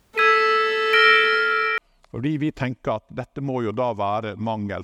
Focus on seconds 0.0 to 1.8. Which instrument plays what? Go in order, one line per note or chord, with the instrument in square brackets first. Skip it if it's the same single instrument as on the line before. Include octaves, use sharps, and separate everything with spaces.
[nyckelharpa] A4 [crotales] E6 G#6 B6 D#7
[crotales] F6 A#6 D7 G7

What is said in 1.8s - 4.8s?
Fordi vi tenker at dette må jo da være mangel